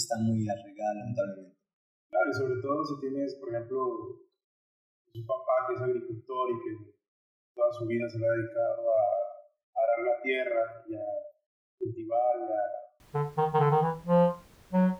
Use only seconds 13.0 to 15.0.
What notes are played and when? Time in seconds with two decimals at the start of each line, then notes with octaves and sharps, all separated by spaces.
13.14 D3
13.38 D#3
13.54 D#3
13.60 D3
13.71 D#3
13.83 E3
14.06 F3
14.73 F#3